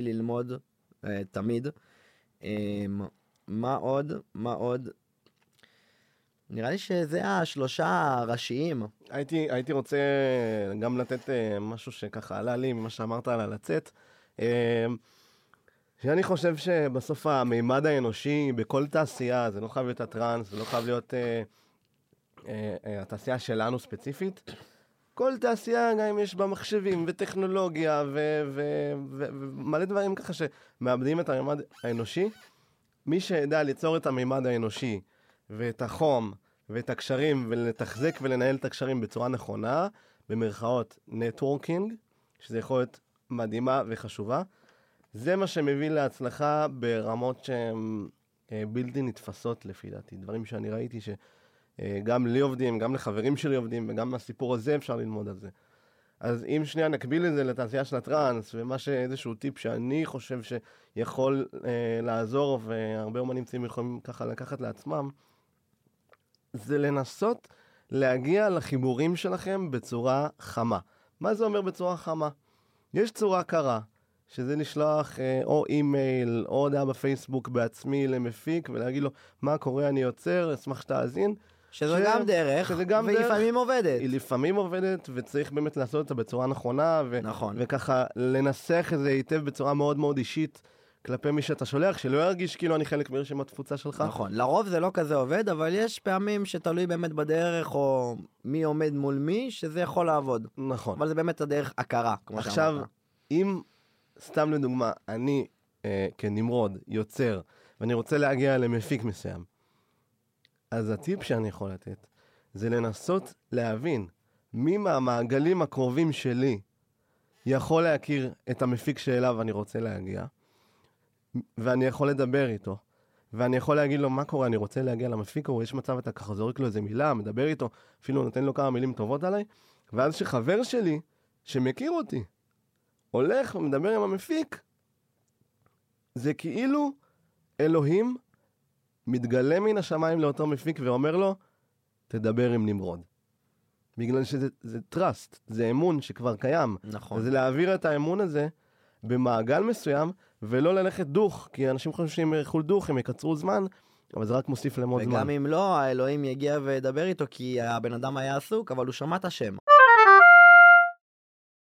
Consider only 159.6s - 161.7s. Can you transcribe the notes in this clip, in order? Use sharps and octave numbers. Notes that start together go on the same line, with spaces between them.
D5
C5
A#4
A4
G4
F5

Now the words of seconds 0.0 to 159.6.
ללמוד, אה, תמיד. אה, מה עוד? מה עוד? נראה לי שזה השלושה הראשיים. הייתי, הייתי רוצה גם לתת אה, משהו שככה עלה לי ממה שאמרת על הלצאת. אה, שאני חושב שבסוף המימד האנושי בכל תעשייה, זה לא חייב להיות הטראנס, זה לא חייב להיות אה, אה, אה, התעשייה שלנו ספציפית. כל תעשייה, גם אם יש בה מחשבים וטכנולוגיה ומלא דברים ככה שמאבדים את המימד האנושי, מי שידע ליצור את המימד האנושי ואת החום ואת הקשרים ולתחזק ולנהל את הקשרים בצורה נכונה, במרכאות נטוורקינג, שזה יכול להיות מדהימה וחשובה, זה מה שמביא להצלחה ברמות שהן אה, בלתי נתפסות לפי דעתי. דברים שאני ראיתי שגם לי עובדים, גם לחברים שלי עובדים, וגם מהסיפור הזה אפשר ללמוד על זה. אז אם שנייה נקביל את זה לתעשייה של הטראנס, ומה שאיזשהו טיפ שאני חושב שיכול אה, לעזור, והרבה אומנים צעירים יכולים ככה לקחת לעצמם, זה לנסות להגיע לחיבורים שלכם בצורה חמה. מה זה אומר בצורה חמה? יש צורה קרה, שזה לשלוח אה, או אימייל או הודעה בפייסבוק בעצמי למפיק ולהגיד לו מה קורה אני יוצר אשמח שתאזין. שזו ש- גם דרך, שזה גם ולפעמים עובדת. היא לפעמים עובדת וצריך באמת לעשות אותה בצורה נכונה ו- נכון. וככה לנסח את זה היטב בצורה מאוד מאוד אישית כלפי מי שאתה שולח שלא ירגיש כאילו אני חלק מרשימת תפוצה שלך. נכון, לרוב זה לא כזה עובד, אבל יש פעמים שתלוי באמת בדרך, או מי עומד מול מי, שזה יכול לעבוד. נכון. אבל זה באמת הדרך הכרה, כמו עכשיו שאמרת. אם סתם לדוגמה אני אה, כנמרוד יוצר ואני רוצה להגיע למפיק מסוים אז הטיפ שאני יכול לתת זה לנסות להבין מי מהמעגלים הקרובים שלי יכול להכיר את המפיק שאליו אני רוצה להגיע, ואני יכול לדבר איתו, ואני יכול להגיד לו, מה קורה, אני רוצה להגיע למפיק, או יש מצב אתה ככה זורק לו איזה מילה, מדבר איתו, אפילו נותן לו כמה מילים טובות עליי, ואז שחבר שלי, שמכיר אותי, הולך ומדבר עם המפיק, זה כאילו אלוהים מתגלה מן השמיים לאותו מפיק ואומר לו, תדבר עם נמרוד. בגלל שזה זה trust, זה אמון שכבר קיים. נכון. אז להעביר את האמון הזה במעגל מסוים, ולא ללכת דוך, כי אנשים חושבים שאם ילכו דוך הם יקצרו זמן, אבל זה רק מוסיף להם עוד זמן. וגם אם לא, האלוהים יגיע וידבר איתו, כי הבן אדם היה עסוק, אבל הוא שמע את השם.